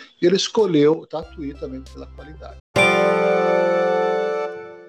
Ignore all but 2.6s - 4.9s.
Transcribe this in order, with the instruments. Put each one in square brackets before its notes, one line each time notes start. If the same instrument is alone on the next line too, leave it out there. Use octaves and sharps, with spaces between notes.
[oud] F3 [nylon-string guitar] G3 [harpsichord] F4 D6 [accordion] A4 D5 F#5